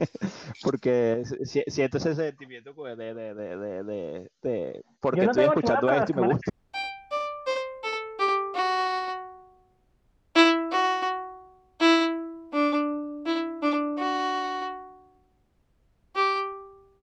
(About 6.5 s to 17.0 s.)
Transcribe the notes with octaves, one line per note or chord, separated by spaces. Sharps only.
G5
D5
C5
A4
G4
F#4
E4
F#4
E4
D4
E4
D4
F#4
G4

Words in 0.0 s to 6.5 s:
porque si- siento ese sentimiento de, de, de, de, de- de- porque Yo no estoy escuchando esto y me semana gusta.